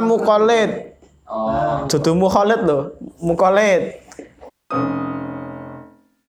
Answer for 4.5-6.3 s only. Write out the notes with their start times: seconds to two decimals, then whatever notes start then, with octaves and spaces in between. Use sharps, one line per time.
4.70 F1 C#4 D#6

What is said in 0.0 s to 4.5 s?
mukolid. Oh, Dudu loh, mukolid.